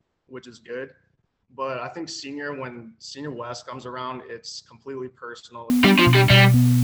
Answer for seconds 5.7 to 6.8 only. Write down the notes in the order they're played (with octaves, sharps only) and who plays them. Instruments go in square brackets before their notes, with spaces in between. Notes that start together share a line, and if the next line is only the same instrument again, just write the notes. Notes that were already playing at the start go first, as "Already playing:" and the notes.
Already playing: [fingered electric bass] B3
[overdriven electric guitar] G3 [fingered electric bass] D4
[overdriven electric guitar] F3
[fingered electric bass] B2
[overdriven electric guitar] G3
[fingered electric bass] B2 [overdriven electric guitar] G3
[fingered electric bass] B3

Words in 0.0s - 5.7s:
which is good. But I think senior, when senior West comes around, it's completely personal.